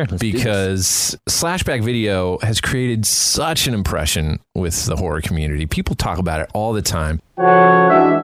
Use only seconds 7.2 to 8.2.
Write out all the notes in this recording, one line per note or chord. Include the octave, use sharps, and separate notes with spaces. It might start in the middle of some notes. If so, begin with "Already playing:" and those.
C#3 F3 F#4 A4 C#5 F#5
E3 G#3 D4 F#4 E5